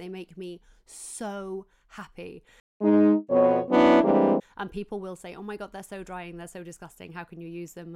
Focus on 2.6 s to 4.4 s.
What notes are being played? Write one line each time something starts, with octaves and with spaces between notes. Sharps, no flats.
G#3 D#4
F2 B2 B3 C#5
F#3 B3 C#4 D4 E4
E3 G3 G#3 A#3 C4 D4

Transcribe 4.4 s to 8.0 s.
And people will say, oh my God, they're so drying, they're so disgusting, how can you use them?